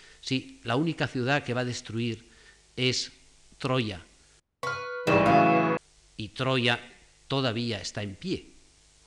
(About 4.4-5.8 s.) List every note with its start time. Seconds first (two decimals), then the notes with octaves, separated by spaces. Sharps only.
4.63 B4 C#6 F6
5.07 A1 G#2 E3 G3 C#6 E7
5.26 A2 C#3 F#3 F5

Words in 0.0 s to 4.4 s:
si la única ciudad que va a destruir es Troya